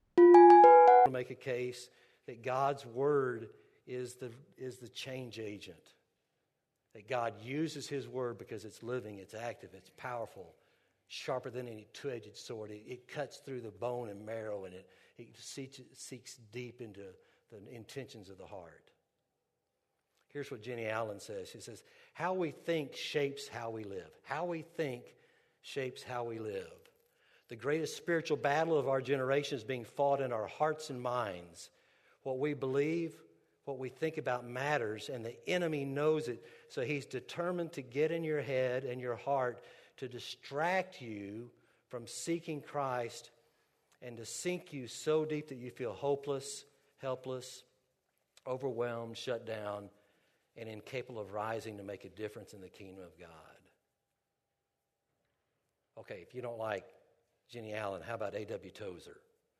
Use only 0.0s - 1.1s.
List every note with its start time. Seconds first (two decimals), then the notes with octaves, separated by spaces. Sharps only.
0.18 F4
0.34 G#5
0.50 G#5
0.64 B4
0.88 F#5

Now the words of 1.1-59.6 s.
to make a case that God's Word is the, is the change agent. That God uses His Word because it's living, it's active, it's powerful, sharper than any two edged sword. It, it, cuts through the bone and marrow and it, it seeks, seeks deep into the intentions of the heart. Here's what Jennie Allen says She says, How we think shapes how we live. How we think shapes how we live. The greatest spiritual battle of our generation is being fought in our hearts and minds. What we believe, what we think about matters, and the enemy knows it. So he's determined to get in your head and your heart to distract you from seeking Christ and to sink you so deep that you feel hopeless, helpless, overwhelmed, shut down, and incapable of rising to make a difference in the kingdom of God. Okay, if you don't like Jennie Allen, how about A.W. Tozer?